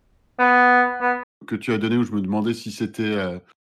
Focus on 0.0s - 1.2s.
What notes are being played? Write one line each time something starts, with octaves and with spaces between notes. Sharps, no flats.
B3
B3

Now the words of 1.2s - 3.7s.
que tu as donné où je me demandais si c'était euh,